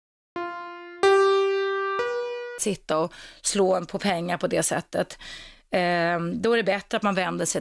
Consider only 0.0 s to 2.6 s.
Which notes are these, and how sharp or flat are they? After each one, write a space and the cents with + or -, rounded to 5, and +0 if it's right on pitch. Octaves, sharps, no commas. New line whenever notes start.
F4 -10
G4 -5
B4 -40